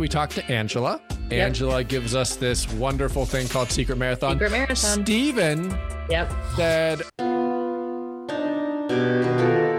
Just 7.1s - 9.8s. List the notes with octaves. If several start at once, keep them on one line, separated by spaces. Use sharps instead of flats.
B3 F4
D4 D#4
B2 G4 G#5 D6
B2 D#3 B4
F4 A4 A#4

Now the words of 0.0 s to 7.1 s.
we talked to Angela. Angela gives us this wonderful thing called Secret Marathon. Secret Marathon. Steven Yep. said,